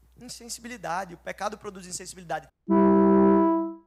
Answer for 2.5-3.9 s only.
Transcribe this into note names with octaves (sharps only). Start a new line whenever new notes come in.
G3 E4